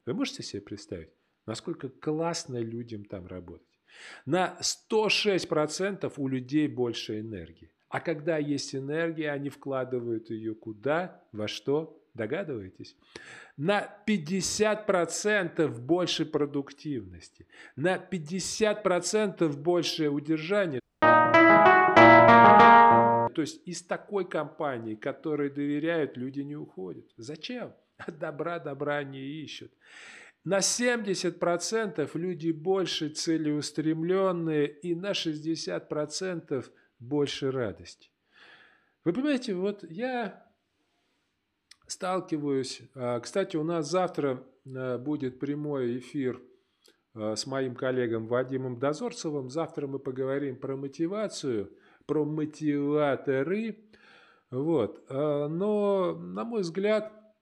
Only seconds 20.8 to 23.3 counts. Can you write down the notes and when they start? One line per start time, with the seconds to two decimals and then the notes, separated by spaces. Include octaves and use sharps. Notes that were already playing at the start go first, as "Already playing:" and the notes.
21.02 A#2 D#4
21.34 E4
21.50 G#3
21.65 F#4
21.97 A#2 E4
22.28 A#3
22.44 G#3
22.59 A#3
22.91 A#2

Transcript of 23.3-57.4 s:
То есть из такой компании, которой доверяют, люди не уходят. Зачем? Добра добра не ищут. На 70% люди больше целеустремленные и на 60% больше радости. Вы понимаете, вот я сталкиваюсь. А, кстати, у нас завтра а, будет прямой эфир а, с моим коллегом Вадимом Дозорцевым. Завтра мы поговорим про мотивацию, про мотиваторы. Вот. Но, на мой взгляд,